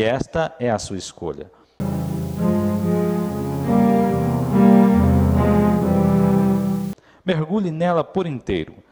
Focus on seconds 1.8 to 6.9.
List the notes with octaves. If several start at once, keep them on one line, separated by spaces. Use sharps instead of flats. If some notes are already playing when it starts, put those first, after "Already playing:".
Already playing: F2 C#3 E3 G3
G2 F3 G#3
F3 G#3
F2 C#3
G3 A#3
E2 C3
G3 A#3
E2 C3
F3 G#3
F2 C3 E3 G3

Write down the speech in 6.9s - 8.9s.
Mergulhe nela por inteiro,